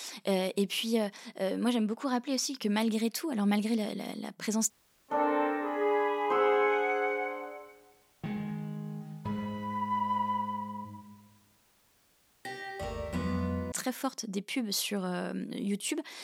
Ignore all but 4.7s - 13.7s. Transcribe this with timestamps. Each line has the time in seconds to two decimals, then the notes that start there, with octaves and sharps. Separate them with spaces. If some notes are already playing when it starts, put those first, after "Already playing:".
5.11 C4 D4 A4 A#4
5.63 G#4 B5
6.30 C5 F#5 E6
8.24 D#3 G#3
9.25 G#2 B5
12.45 G4 A#6
12.79 G1 D#2 A3 A#4 D5
13.13 F2 G#2 F#3 B3 F4